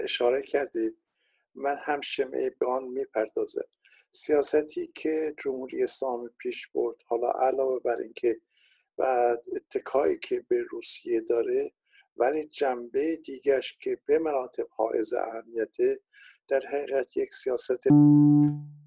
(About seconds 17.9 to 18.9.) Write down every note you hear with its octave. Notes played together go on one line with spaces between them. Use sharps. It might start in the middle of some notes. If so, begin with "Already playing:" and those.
Already playing: D3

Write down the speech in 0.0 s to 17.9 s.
اشاره کردید. من هم شمعه به آن می‌پردازم. سیاستی که جمهوری اسلامی پیش برد حالا علاوه بر اینکه بعد اتکایی که به روسیه داره ولی جنبه دیگرش که به مراتب حائز اهمیته در حقیقت یک سیاست